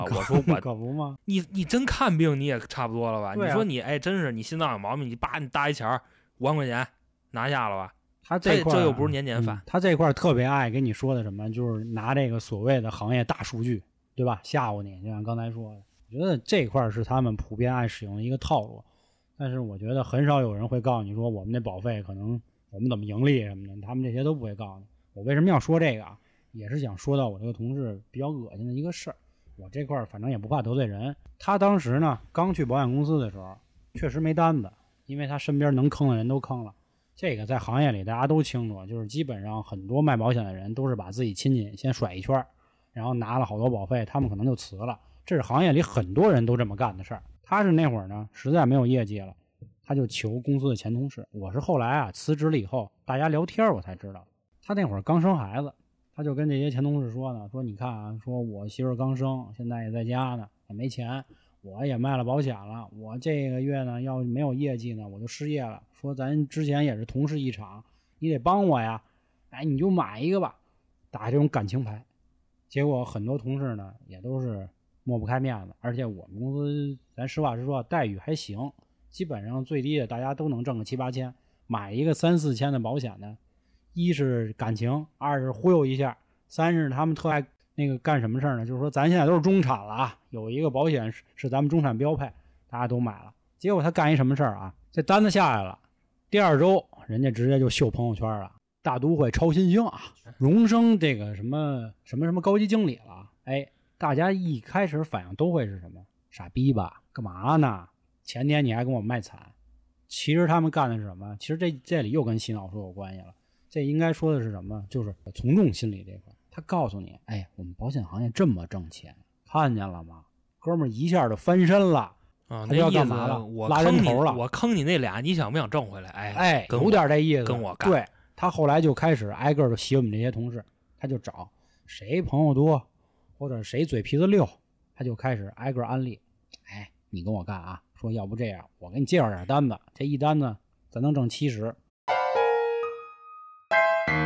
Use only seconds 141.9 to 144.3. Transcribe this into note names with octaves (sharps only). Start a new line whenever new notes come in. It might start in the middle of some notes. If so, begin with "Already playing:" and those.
C5 D5 F5 F#5 A5 B5
A#4 G#5
D#6
E5 G#5 C6 G6 B6 C7
D#2 B6 C7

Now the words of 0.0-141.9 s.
我说 我可不吗？你你真看病你也差不多了吧？啊你说你哎真是你心脏有毛病，你叭你搭一钱儿五万块钱拿下了吧？他这块儿这又不是年年发嗯他这块儿特别爱跟你说的什么，就是拿这个所谓的行业大数据，对吧？吓唬你，就像刚才说的。我觉得这块儿是他们普遍爱使用的一个套路，但是我觉得很少有人会告诉你说我们那保费可能我们怎么盈利什么的，他们这些都不会告诉你。我为什么要说这个啊？也是想说到我这个同事比较恶心的一个事儿。我这块儿反正也不怕得罪人。他当时呢刚去保险公司的时候，确实没单子，因为他身边能坑的人都坑了。这个在行业里大家都清楚，就是基本上很多卖保险的人都是把自己亲戚先甩一圈儿，然后拿了好多保费，他们可能就辞了。这是行业里很多人都这么干的事儿。他是那会儿呢，实在没有业绩了，他就求公司的前同事。我是后来啊辞职了以后，大家聊天我才知道，他那会儿刚生孩子，他就跟这些前同事说呢，说你看啊，说我媳妇儿刚生，现在也在家呢，也没钱，我也卖了保险了，我这个月呢要没有业绩呢，我就失业了。说咱之前也是同事一场，你得帮我呀，哎，你就买一个吧，打这种感情牌。结果很多同事呢也都是抹不开面子，而且我们公司咱实话实说，待遇还行，基本上最低的大家都能挣个七八千，买一个三四千的保险呢，一是感情，二是忽悠一下，三是他们特爱那个干什么事儿呢？就是说咱现在都是中产了啊，有一个保险是是咱们中产标配，大家都买了。结果他干一什么事儿啊？这单子下来了，第二周人家直接就秀朋友圈了。大都会超新星啊，荣升这个什么什么什么高级经理了。哎，大家一开始反应都会是什么？傻逼吧？干嘛呢？前天你还跟我卖惨。其实他们干的是什么？其实这这里又跟洗脑术有关系了。这应该说的是什么？就是从众心理这块。他告诉你，哎，我们保险行业这么挣钱，看见了吗？哥们儿一下就翻身了。啊，他要那意思干嘛了我拉人头了我坑你那俩，你想不想挣回来？哎哎，有点这意思，跟我干对他后来就开始挨个的洗我们这些同事，他就找谁朋友多，或者谁嘴皮子溜，他就开始挨个安利。哎，你跟我干啊！说要不这样，我给你介绍点单子，这一单呢，咱能挣七十，